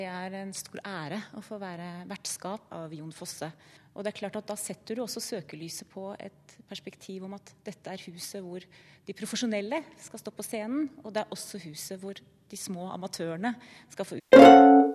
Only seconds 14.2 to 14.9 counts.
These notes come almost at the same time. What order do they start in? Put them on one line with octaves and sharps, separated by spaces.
C5 C#4 F5 A4 F#5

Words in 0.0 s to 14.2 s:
er en stor ære å få være vertskap av Jon Fosse. Og det er klart at da setter du også søkelyset på et perspektiv om at dette er huset hvor de profesjonelle skal stå på scenen, og det er også huset hvor de små amatørene skal få